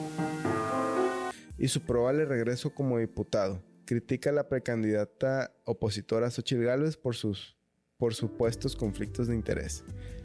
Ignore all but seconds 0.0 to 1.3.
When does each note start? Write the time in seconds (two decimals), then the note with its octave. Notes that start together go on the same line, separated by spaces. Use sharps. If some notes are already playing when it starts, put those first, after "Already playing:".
Already playing: D#3
0.18 D#3
0.45 A2
0.70 C4
0.97 F#4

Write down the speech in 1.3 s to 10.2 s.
y su probable regreso como diputado. Critica a la precandidata opositora Xochitl Gálvez por sus por supuestos conflictos de interés.